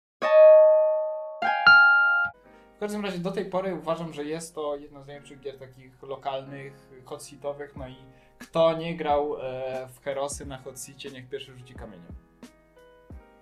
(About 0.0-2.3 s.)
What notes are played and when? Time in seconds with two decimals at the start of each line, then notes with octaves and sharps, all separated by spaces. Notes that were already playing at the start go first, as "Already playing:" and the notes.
0.22 C#5 D#5 A5
1.42 F5 G5 G#5
1.67 F6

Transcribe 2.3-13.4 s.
W każdym razie do tej pory uważam, że jest to jedna z najlepszych gier takich lokalnych, hot-seatowych, no i kto nie grał e, w Herosy na hot-seacie, niech pierwszy rzuci kamieniem.